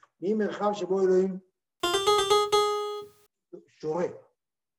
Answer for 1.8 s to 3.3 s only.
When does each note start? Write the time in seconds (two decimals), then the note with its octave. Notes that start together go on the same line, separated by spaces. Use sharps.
1.84 F4
1.94 G4
2.07 G#4
2.18 G4
2.30 G#4
2.53 G#4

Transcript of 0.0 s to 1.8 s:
נהיים מרחב שבו אלוהים